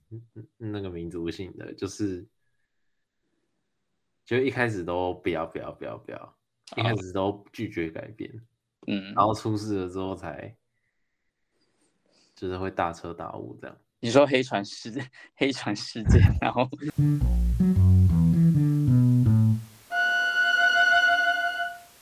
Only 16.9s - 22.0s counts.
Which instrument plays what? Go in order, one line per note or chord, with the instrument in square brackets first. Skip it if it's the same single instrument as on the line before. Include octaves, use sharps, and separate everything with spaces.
[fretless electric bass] D3
A#1
F#3
F#2
E2
E3
D3
B2
A2
[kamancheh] F5 F#6